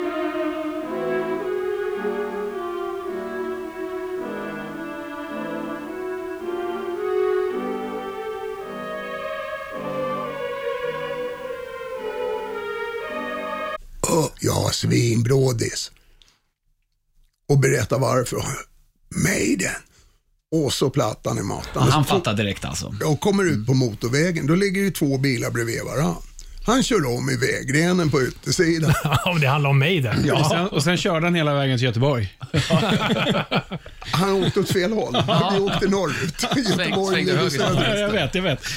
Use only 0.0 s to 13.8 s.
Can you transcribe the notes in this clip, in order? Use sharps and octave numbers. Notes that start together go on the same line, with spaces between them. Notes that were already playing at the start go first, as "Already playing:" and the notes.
Already playing: D#4 F4
E3 A3 C4 E4 F#4
F#4 G#4
G3 A#3 D4
F4 G4
G3 A#3 D4 E4 F#4
E4 F#4
D#3 G#3 B3 D4 E4
D4 E4
E3 A3 C4
E4 F#4
F#3 A#3 D4 F4 G4
F#4 G#4
G3 B3 D4 G4 A4
E3 G3 B3 C#5 D#5
D3 G3 B3 D4 C5 D5
B4 C#5
D#3 G3 B3
A#4 C5
G3 C4 A4 B4
G#4 A#4
G3 B3 D4 C#5 D#5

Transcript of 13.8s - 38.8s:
oh, jag har svinbrådis. Och berätta varför. Maiden. Och så plattan i mattan. Han fattar direkt alltså. och kommer ut på motorvägen, då ligger det två bilar bredvid varandra. Han kör om i vägrenen på utsidan. Om det handlar om mig det. Och, sen, och sen körde han hela vägen till Göteborg. Han åkte åt fel håll. Vi åkte norrut. Göteborg svängde höger. ligger söderut. Ja, jag vet, jag vet.